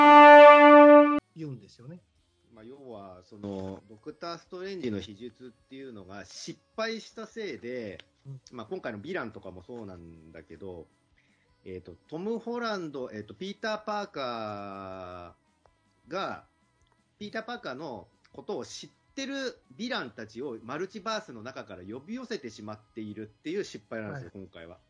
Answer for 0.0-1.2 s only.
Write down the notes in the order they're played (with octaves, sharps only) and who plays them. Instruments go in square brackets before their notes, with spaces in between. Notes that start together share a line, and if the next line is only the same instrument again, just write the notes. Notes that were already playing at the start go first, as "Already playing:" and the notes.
Already playing: [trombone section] D4